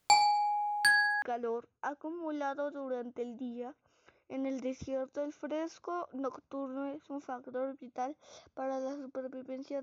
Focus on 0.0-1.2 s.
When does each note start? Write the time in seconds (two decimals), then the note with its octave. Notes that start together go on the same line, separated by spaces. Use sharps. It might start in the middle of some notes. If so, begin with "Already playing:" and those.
0.10 G#5
0.85 G#6